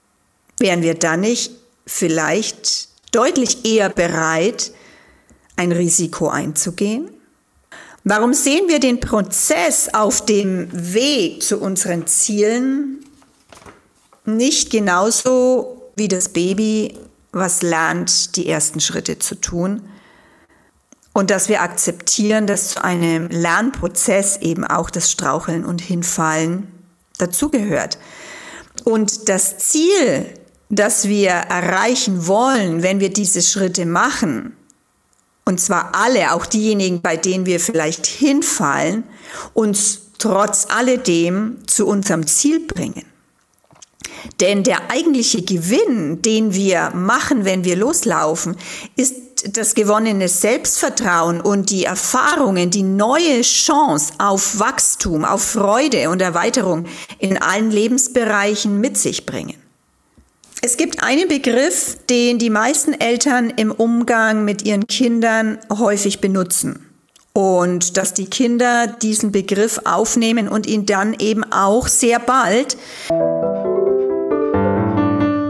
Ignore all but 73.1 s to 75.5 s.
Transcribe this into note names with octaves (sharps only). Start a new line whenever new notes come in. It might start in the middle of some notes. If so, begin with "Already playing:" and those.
Already playing: E3 E5
B3 D5
G3 B4
F#4 A4
G4
C4 G4
E4
D4 A4
A4
G2 B4
C5
A2
D4
D4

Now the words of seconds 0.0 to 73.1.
Wären wir dann nicht vielleicht deutlich eher bereit, ein Risiko einzugehen? Warum sehen wir den Prozess auf dem Weg zu unseren Zielen nicht genauso wie das Baby, was lernt, die ersten Schritte zu tun? Und dass wir akzeptieren, dass zu einem Lernprozess eben auch das Straucheln und Hinfallen dazugehört. Und das Ziel das wir erreichen wollen, wenn wir diese Schritte machen, und zwar alle, auch diejenigen, bei denen wir vielleicht hinfallen, uns trotz alledem zu unserem Ziel bringen. Denn der eigentliche Gewinn, den wir machen, wenn wir loslaufen, ist das gewonnene Selbstvertrauen und die Erfahrungen, die neue Chance auf Wachstum, auf Freude und Erweiterung in allen Lebensbereichen mit sich bringen. Es gibt einen Begriff, den die meisten Eltern im Umgang mit ihren Kindern häufig benutzen. Und dass die Kinder diesen Begriff aufnehmen und ihn dann eben auch sehr bald